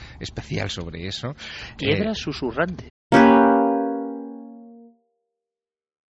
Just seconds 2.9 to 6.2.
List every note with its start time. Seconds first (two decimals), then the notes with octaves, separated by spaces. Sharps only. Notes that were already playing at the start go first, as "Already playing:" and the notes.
3.12 A#3 C#4 G4 B4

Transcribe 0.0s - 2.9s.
especial sobre eso. Piedras eh, susurrantes.